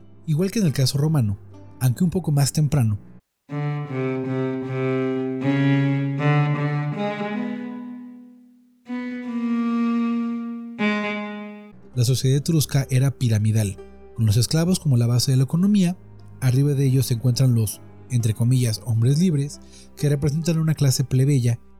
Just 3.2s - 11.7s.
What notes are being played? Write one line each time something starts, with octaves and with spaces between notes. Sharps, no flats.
D3
C3
C3
C3
C#3
D3
D3
G#3
B3
B3
A#3
G#3